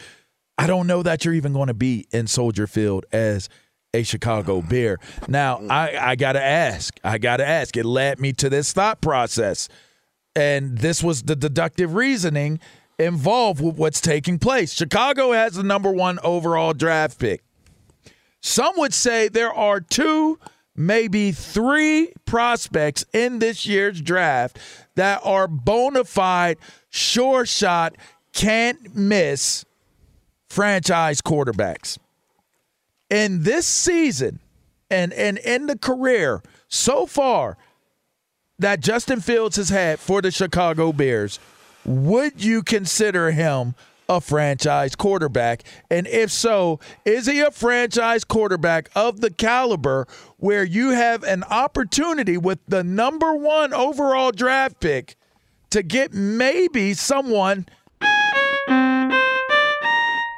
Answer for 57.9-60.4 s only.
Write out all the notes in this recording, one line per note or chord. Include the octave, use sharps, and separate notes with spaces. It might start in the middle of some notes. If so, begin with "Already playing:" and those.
G#5
C#5
C4
C5
D5
A#5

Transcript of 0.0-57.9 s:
I don't know that you're even going to be in Soldier Field as a Chicago Bear. Now, I, I got to ask. I got to ask. It led me to this thought process. And this was the deductive reasoning involved with what's taking place. Chicago has the number one overall draft pick. Some would say there are two, maybe three prospects in this year's draft that are bona fide, sure shot, can't miss franchise quarterbacks. In this season and, and in the career so far that Justin Fields has had for the Chicago Bears, would you consider him a franchise quarterback? And if so, is he a franchise quarterback of the caliber where you have an opportunity with the number one overall draft pick to get maybe someone